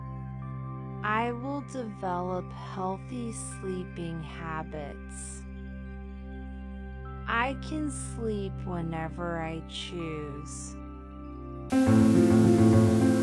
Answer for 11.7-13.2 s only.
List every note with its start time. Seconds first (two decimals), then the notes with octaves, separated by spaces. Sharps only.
11.72 C4
11.87 A2
12.01 A2
12.15 F3
12.30 A2
12.44 F3
12.58 A2
12.73 A2
12.87 A2
13.01 C4